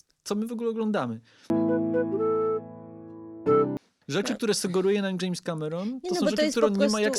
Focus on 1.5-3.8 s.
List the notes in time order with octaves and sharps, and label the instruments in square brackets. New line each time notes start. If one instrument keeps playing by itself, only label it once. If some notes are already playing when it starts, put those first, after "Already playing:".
Already playing: [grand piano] A2 E3 B3 E4
[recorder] B4
B4
G4
A4
[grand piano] C3 E3 G3 D4 [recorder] A4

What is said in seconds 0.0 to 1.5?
co my w ogóle oglądamy?